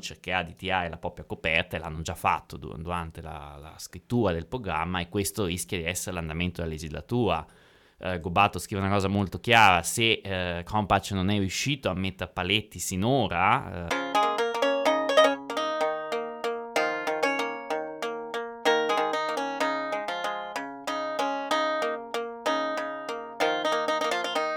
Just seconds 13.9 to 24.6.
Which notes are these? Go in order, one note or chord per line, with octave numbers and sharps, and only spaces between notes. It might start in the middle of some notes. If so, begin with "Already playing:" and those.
C#3 F3 F4
G#3 G#4
A#3
A#3 A#4
A#3
C#4 C#5
C#3 D#4 D#5
C#5
C#3 D#5
C#4 C#5
A#3
D#4
D#3
A#3
A#3
D#3 F3 F4
D#3
C#4 C#5
A#3
D#3
A#3
A#3
D#3 A#3 A#4
G#3 G#4
D#3
D#4
A#3
C#4
C#3 D#4
G#3
F3 F4
G#3
C#3
C#3 D#4
G#3 C#4
C#3 D#4
A#3
A#3
C#3 D#4
C#3
A#3
D#3 F3 F4
D#4
A#3
D#4
A#3 D#4
F3 F4
F4
D#3 D#4